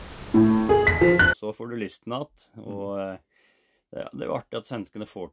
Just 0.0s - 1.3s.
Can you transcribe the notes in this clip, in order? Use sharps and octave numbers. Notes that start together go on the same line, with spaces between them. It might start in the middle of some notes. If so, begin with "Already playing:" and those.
A2
G#4
B6
F3
F#6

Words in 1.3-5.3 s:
så får du lysten igjen. Og mm. Ja, det er jo artig at svenskene får